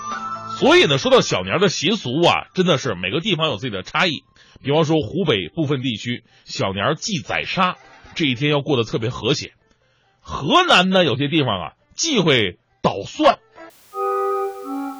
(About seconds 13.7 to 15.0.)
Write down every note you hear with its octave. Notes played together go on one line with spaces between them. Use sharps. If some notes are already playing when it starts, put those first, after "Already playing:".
G4 B4 G5 D#6
C#4 G5 C#6 E6